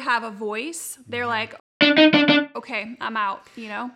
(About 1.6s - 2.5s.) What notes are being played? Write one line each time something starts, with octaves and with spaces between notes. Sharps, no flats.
D4
D#4
D4
D4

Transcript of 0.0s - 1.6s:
have a voice, they're Mm-hmm. like,